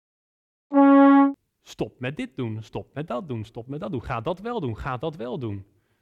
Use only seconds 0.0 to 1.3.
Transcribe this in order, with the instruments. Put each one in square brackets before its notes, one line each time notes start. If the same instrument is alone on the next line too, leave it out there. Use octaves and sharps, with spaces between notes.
[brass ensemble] C#4